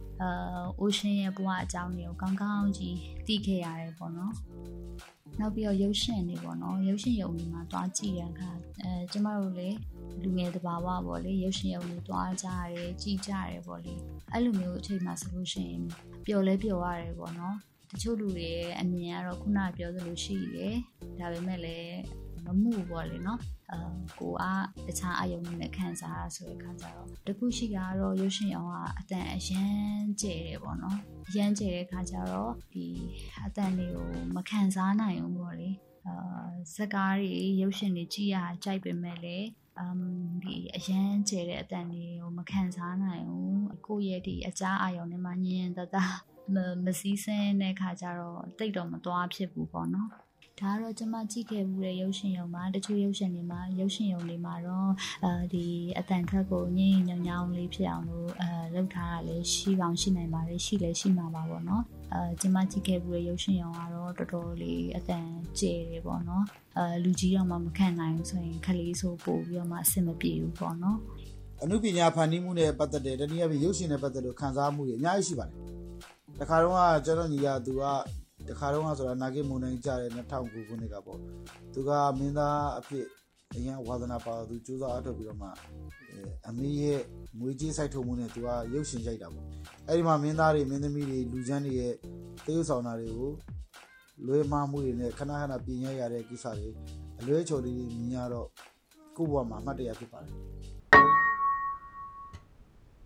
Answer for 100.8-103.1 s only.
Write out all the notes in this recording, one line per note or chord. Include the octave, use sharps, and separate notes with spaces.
C#6 A#6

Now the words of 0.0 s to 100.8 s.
အာ ocean ရဲ့ဘဝအကြောင်းတွေကိုကောင်းကောင်းကြီး သိခဲ့ရတယ်ပေါ့နော်နောက်ပြီးတော့ရုပ်ရှင်တွေပေါ့နော်ရုပ်ရှင်ရုံတွေမှာတွားကြည့်ရခါအဲကျမတို့လေလူငယ်တဘာဝပေါ့လေရုပ်ရှင်ရုံတွေတွားကြရတယ်ကြည့်ကြရတယ်ပေါ့လေအဲ့လိုမျိုးအချိန်မှာဆိုလို့ရှိရင်ပျော်လဲပျော်ရတယ်ပေါ့နော်တချို့လူတွေရဲ့အမြင်ကတော့ခုနပြောသလိုရှိတယ်ဒါပေမဲ့လည်းမမှုပေါ့လေနော်အာကိုကတခြားအယုံနဲ့ခံစားရဆိုတဲ့ခါကျတော့တခုရှိတာကတော့ရုပ်ရှင်အောင်ကအတန်အရန်ကျဲတယ်ပေါ့နော်အရန်ကျဲတဲ့ခါကျတော့ဒီအတန်တွေကိုမခံစားနိုင်ဘူးပေါ့လေအာဇက်ကားတွေရုပ်ရှင်တွေကြည့်ရကြိုက်ပေမဲ့လည်းအမ်ဒီအရန်ကျဲတဲ့အတန်တွေကိုမခံစားနိုင်ဘူးကိုယ့်ရဲ့ဒီအကြားအာရုံနဲ့မှညင်တတမမစည်းစင်းတဲ့ခါကျတော့တိတ်တော့မသွားဖြစ်ဘူးပေါ့နော်ဒါကတော့ကျွန်မကြည့်ခဲ့မှုတဲ့ရုပ်ရှင်ရုံမှာတချို့ရုပ်ရှင်တွေမှာရုပ်ရှင်ရုံတွေမှာတော့အဲဒီအတန်ခက်ကိုညင်ညောင်ညောင်လေးဖြစ်အောင်လို့အဲလုပ်ထားတာလည်းရှိပေါင်းရှိနိုင်ပါတယ်ရှိလည်းရှိမှာပါပေါ့နော်အဲကျွန်မကြည့်ခဲ့မှုတဲ့ရုပ်ရှင်ရုံကတော့တော်တော်လေးအတန်ကျဲတယ်ပေါ့နော်အဲလူကြီးတော့မှမခံနိုင်ဘူးဆိုရင်ခလေးဆိုပို့ပြီးတော့မှအဆင်မပြေဘူးပေါ့နော်အမှုပညာဖန်တီးမှုနဲ့ပတ်သက်တဲ့တနည်းအားဖြင့်ရုပ်ရှင်နဲ့ပတ်သက်လို့ခံစားမှုတွေအများကြီးရှိပါတယ်တခါတော့ကကျွန်တော်ညီကသူက တခါတော့ဆိုတာနာဂိမုန်တိုင်းကြတဲ့2009ခုနှစ်ကပေါ့ သူကမင်းသားအဖြစ်အရင်ဝါသနာပါသူစူးစမ်းအထောက်ပြီးတော့မှအမေရဲ့ငွေကြေးစိုက်ထုတ်မှုနဲ့သူကရုပ်ရှင်ရိုက်တာပေါ့အဲ့ဒီမှာမင်းသားတွေမင်းသမီးတွေလူချမ်းတွေရဲ့တရုပ်ဆောင်တာတွေကိုလွဲမှားမှုတွေနဲ့ခဏခဏပြင်ရရတဲ့ကိစ္စတွေအလွဲချော်လေးတွေမြင်ရတော့ကိုယ့်ဘဝမှာအမှတ်တရဖြစ်ပါတယ်